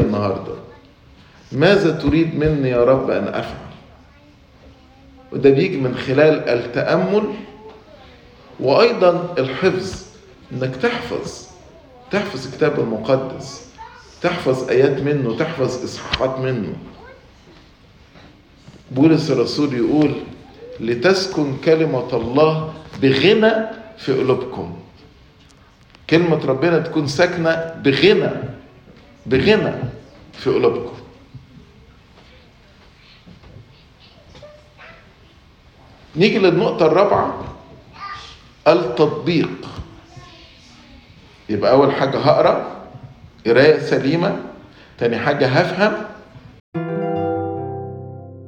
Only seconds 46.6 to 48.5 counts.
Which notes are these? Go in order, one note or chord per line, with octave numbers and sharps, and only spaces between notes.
E3 F4
G4
G3
F5
G2 F5
G2
C3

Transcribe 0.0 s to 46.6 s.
النهاردة؟ ماذا تريد مني يا رب أن أفعل؟ وده بيجي من خلال التأمل وأيضا الحفظ إنك تحفظ تحفظ الكتاب المقدس تحفظ آيات منه تحفظ إصحاحات منه. بولس الرسول يقول لتسكن كلمة الله بغنى في قلوبكم. كلمة ربنا تكون ساكنة بغنى بغنى في قلوبكم. نيجي للنقطة الرابعة التطبيق. يبقى أول حاجة هقرأ قراية سليمة. تاني حاجة هفهم.